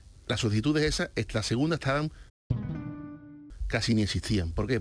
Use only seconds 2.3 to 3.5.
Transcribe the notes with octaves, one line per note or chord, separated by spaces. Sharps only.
A#2
G#3
B3
D#3
D4